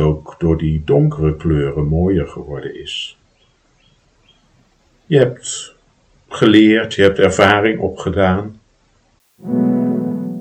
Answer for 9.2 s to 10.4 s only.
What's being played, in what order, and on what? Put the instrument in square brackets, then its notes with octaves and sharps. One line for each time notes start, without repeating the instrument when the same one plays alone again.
[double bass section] B2 E3 F#3 G#3 A3 B3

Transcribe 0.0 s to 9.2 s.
ook door die donkere kleuren mooier geworden is. Je hebt geleerd, je hebt ervaring opgedaan.